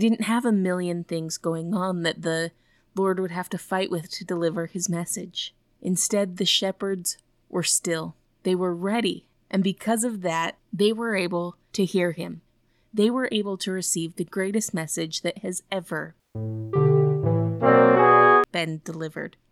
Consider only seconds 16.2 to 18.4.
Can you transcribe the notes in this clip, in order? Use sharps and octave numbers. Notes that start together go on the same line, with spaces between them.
A2
B2 D3 G4
A2 E3
B2 F#3 A#3 C4 D5
B3 F#4 G#4